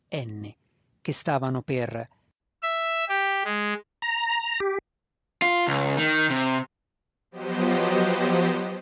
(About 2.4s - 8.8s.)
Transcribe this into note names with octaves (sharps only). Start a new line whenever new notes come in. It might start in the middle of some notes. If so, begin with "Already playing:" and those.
E5
G4
G#3
A#5
G4
F4
C#2
D#3
C3
F3 F#3 B3 G4 C5 D#5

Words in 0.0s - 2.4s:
N, che stavano per